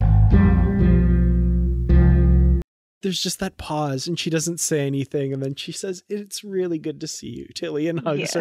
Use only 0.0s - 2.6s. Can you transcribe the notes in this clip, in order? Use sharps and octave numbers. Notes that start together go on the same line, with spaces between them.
G#1
A#1 F2 C#3 G3
B1 F3
C2 F3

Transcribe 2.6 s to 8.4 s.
there's just that pause and she doesn't say anything. And then she says, It's really good to see you, Tilly, and hugs yeah.